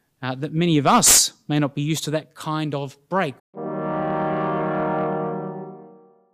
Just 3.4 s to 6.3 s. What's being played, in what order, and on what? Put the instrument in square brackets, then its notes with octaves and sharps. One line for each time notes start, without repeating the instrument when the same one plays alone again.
[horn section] D#3 F#3 G3 A#3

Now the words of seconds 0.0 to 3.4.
uh, that many of us may not be used to that kind of break.